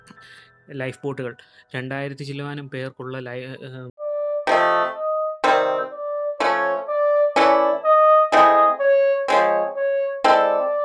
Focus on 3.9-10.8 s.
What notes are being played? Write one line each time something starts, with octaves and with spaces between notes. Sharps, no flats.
D5
C3 F3 A3 D#5
D#5
C3 D#3 G3 C4
D5
F3 A3 C#4 C#5
D5
E3 A3 C#4 E4 D5
D#5
A3 C4 E4 G#4 D#5
C#5
F3 G#3 C4 C#5
C#5
G#3 C4 E4 A4 D5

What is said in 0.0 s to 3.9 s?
ലൈഫ് ബോട്ടുകൾ. രണ്ടായിരത്തി ചിലവാനും പേർക്കുള്ള ലൈ